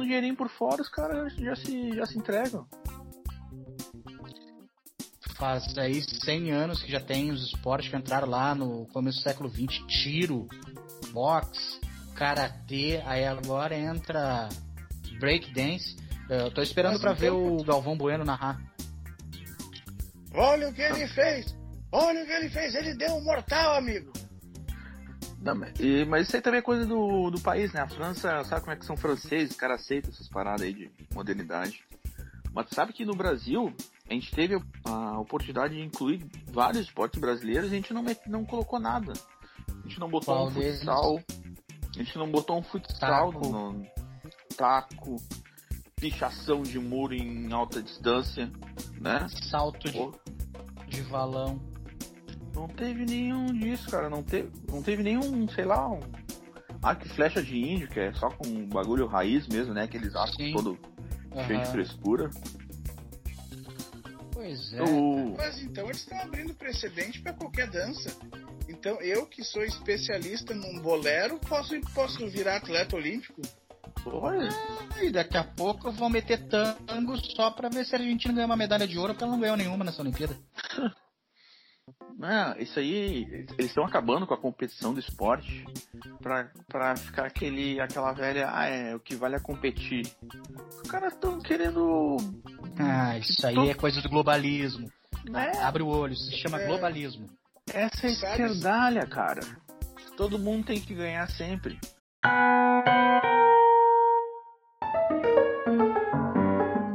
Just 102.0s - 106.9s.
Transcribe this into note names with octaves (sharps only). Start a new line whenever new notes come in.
B3 G#5 F#6
B3 C5 F#5
A#4 G5
A5
E5
D#4
A#4
C#5
A#3
A4
G#4
F#1
G2
G#4
G#3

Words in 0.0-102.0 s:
dinheirinho por fora, os caras já se, já se entregam faz aí 100 anos que já tem os esportes que entraram lá no começo do século 20, tiro, boxe, karatê, aí agora entra breakdance. Eu tô esperando para ver o Galvão Bueno narrar. Olha o que ele fez! Olha o que ele fez! Ele deu um mortal, amigo! Não, e, mas isso aí também é coisa do, do país, né? A França, sabe como é que são franceses? Os caras aceitam essas paradas aí de modernidade. Mas sabe que no Brasil, a gente teve a oportunidade de incluir vários esportes brasileiros e a gente não, não colocou nada. A gente não botou Qual um deles? futsal. A gente não botou um futsal taco. No, no taco, pichação de muro em alta distância, né? Salto de, de valão. Não teve nenhum disso, cara. Não teve, não teve nenhum, sei lá, um arco e flecha de índio, que é só com um bagulho raiz mesmo, né? Aqueles arcos todo uhum. cheio de frescura. Pois é. O... Mas então eles estão abrindo precedente para qualquer dança. Então eu que sou especialista num bolero, posso, posso virar atleta olímpico? Olha. Ah, e daqui a pouco eu vou meter tango só pra ver se a Argentina ganha uma medalha de ouro, porque ela não ganhou nenhuma nessa Olimpíada. Não, isso aí, eles estão acabando com a competição do esporte pra, pra ficar aquele, aquela velha, ah, é, o que vale é competir. Os caras estão querendo. Ah, isso aí é coisa do globalismo. É. Abre o olho, isso se chama É. globalismo. Essa é esquerdalha, cara. Todo mundo tem que ganhar sempre.